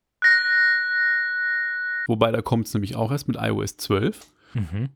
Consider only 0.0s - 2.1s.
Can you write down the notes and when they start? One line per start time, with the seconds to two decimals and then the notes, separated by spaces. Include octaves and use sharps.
0.22 F#6 A#6